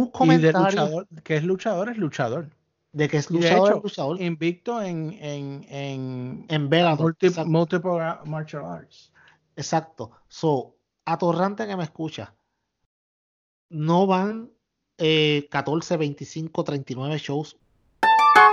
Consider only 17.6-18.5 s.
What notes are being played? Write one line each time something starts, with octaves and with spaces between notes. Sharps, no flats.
A5
D6
F#4 G#4 C6 C#6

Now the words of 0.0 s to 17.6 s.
de comentario luchador, que es luchador, es luchador. De que es luchador, hecho, es luchador invicto en, en, en en Bellator. multi- Exacto. multiple martial arts. Exacto. So, atorrante que me escucha. No van eh, 14, 25, 39 shows,